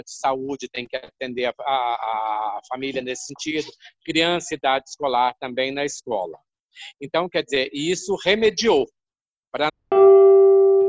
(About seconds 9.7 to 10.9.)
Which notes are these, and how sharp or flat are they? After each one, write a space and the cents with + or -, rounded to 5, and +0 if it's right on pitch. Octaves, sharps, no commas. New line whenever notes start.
G4 -10 F5 -45